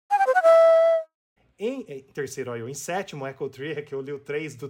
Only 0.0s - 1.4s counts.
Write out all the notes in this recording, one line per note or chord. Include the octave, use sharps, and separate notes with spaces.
G#5
G5
C5
F#5
E5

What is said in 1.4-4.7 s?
Em, em terceiro, eu, em sétimo, Echo Tree, é que eu li o 3 do